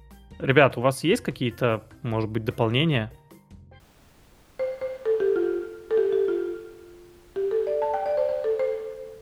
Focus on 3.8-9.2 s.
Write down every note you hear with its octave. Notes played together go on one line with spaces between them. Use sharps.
C5
C5
A4
G4
F4
A4
G4
G4
F4
G4
A4
D5
A5
G5
D5
C5
C5
A4
C5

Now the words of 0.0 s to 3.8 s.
Ребят, у вас есть какие-то, может быть, дополнения?